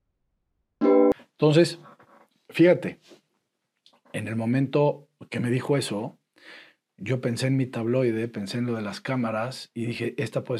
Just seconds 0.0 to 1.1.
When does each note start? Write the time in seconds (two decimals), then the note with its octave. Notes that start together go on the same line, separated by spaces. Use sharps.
0.81 A#3 D4 G4 B4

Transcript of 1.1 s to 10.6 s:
Entonces, fíjate, en el momento que me dijo eso, yo pensé en mi tabloide, pensé en lo de las cámaras y dije, esta puede